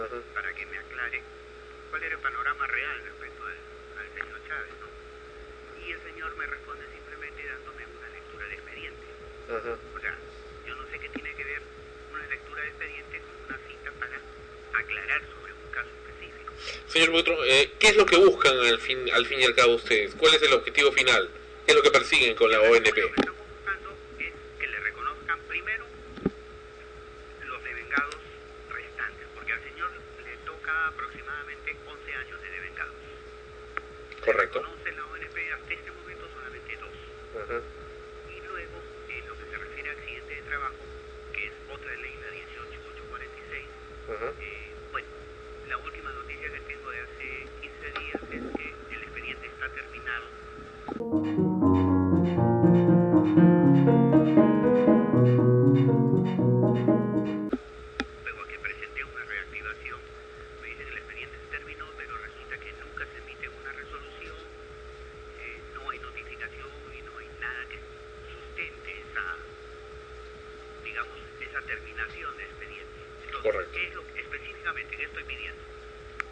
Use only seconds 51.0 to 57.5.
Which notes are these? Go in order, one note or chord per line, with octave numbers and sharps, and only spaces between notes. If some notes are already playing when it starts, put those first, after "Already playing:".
Already playing: A#3
G#2
F#3
F#2
C#4
F3
A#2
F3
F3
G#2
F3
C#3
A#3
D#4
G#3
B3
G#3
B2
B2
C#3
A#3
F#3
B2
G#3
G#3
D#4